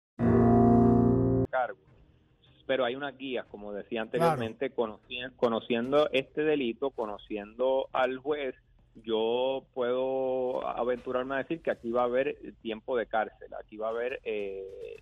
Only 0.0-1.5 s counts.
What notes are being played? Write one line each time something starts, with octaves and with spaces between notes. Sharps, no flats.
F1 A#1 A#3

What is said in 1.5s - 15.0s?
cargo. Pero hay unas guías, como decía anteriormente, conociendo este delito, conociendo al juez, yo puedo aventurarme a decir que aquí va a haber tiempo de cárcel, aquí va a haber eh,